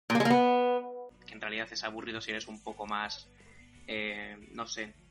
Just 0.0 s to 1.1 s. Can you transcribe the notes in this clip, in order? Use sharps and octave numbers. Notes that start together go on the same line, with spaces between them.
A#2
A#3
G#3
A#3
B3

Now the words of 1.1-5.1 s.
que en realidad es aburrido si eres un poco más, eh, no sé,